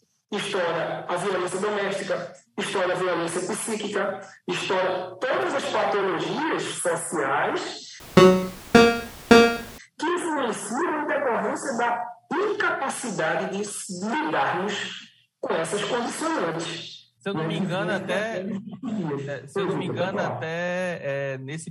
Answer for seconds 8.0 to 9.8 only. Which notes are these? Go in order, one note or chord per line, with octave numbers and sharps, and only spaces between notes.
F#3
A#3
A#3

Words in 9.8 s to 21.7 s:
que influenciam em decorrência da incapacidade de lidarmos com essas condicionantes. Se eu não me engano, até, é, se eu não me engano, até é, nesse